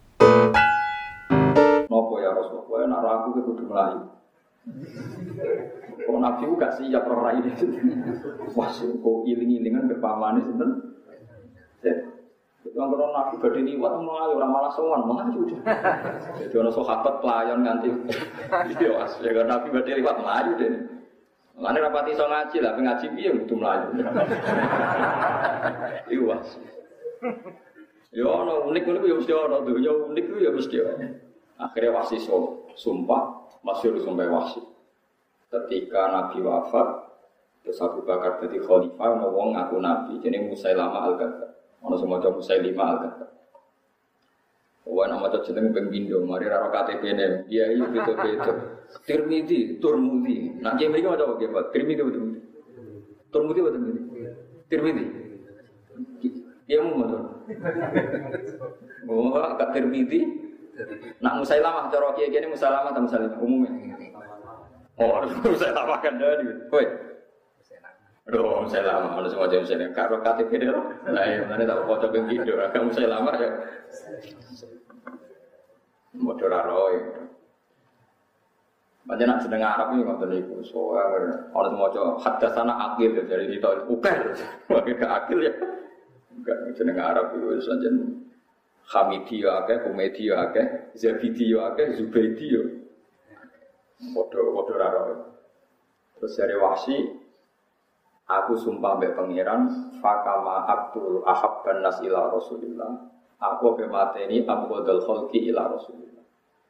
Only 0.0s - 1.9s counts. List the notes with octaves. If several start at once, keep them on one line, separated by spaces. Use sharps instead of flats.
A#2 A3 B4 D#6
G#5 F6 F#6 B6 E7
G#1 C3
D4 A4 A#4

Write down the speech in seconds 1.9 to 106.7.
Nopo ya Rasulullah, nak aku ke kudu melayu. Oh nabi gak siap roh rai Wah, kok iling-ilingan kepamane sinten. Itu kalau nabi gede liwat melayu orang malah sowan dia. Jadi orang sahabat pelayan nganti. Iya ya kalau nabi gede liwat melayu deh. Mana rapati so ngaji lah, ngaji piye butuh melayu. Iya mas. Ya ono unik-unik ya mesti ono, dunia unik ya mesti ono. Akhirnya wasi sumpah, Masyur sampai wahsi. Ketika Nabi wafat, terus Abu Bakar jadi khalifah, ono wong ngaku Nabi, jadi Musailama al-Ghazal. Ono semua coba Musailima al-Ghazal. Wah nama tuh jeneng pengbindo, mari raro KTP nih, dia itu betul betul. Tirmidhi, Turmudi. Nah dia mereka macam apa? Tirmidhi betul betul. Turmudi betul betul. Tirmidhi. Dia mau betul. Oh, kat Tirmidhi, Nak Musailamah cara kiai kiai Musailamah atau Musailamah umumnya. Oh, Musailamah kan dari. Woi. Aduh, Musailamah, mana semua jam saya karo KTP deh. Nah, yang mana tak foto yang gitu, agak Musailamah ya. Modal roy. Banyak nak sedang Arab ini niku. Soalnya orang semua coba hadas sana akil ya, jadi itu ukar. Wakil ke akil ya. Enggak sedang Arab itu saja Hamidi yo akeh, Humedi yo akeh, Zabidi yo akeh, Zubaidi yo. Podo raro. Terus dari wasi, aku sumpah mbek pangeran, fakama abdul ahabban nas ila rasulillah. Aku be mateni abdul khalqi ila rasulillah.